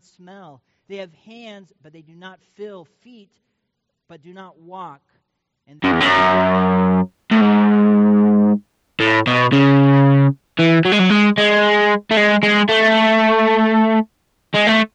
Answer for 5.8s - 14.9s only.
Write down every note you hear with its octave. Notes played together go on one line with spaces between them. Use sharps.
F#2
E2
F#2
A2
G#2
A2
B2
C#3
E3
F#3
G#3
F#3
G#3
G#3
A3
G#3
G#3
A3
G#3
A3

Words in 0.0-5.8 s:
smell. They have hands, but they do not feel, feet, but do not walk, and